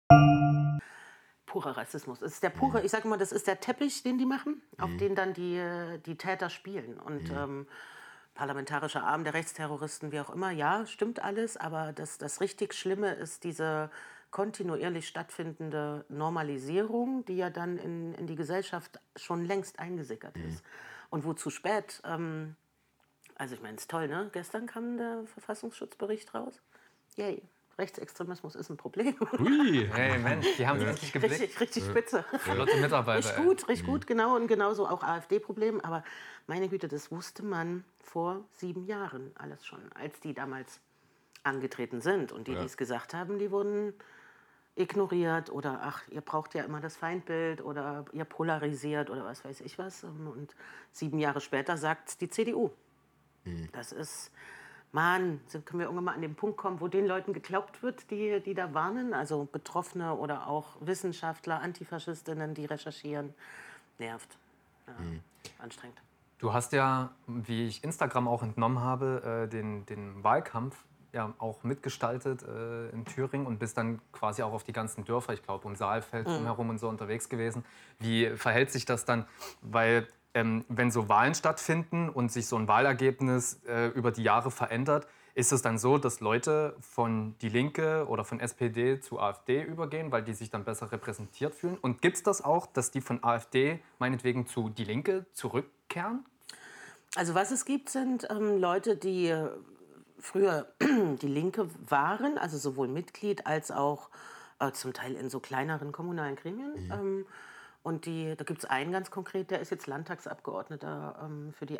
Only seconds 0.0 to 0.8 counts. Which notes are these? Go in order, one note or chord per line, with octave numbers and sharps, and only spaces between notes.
D3 F5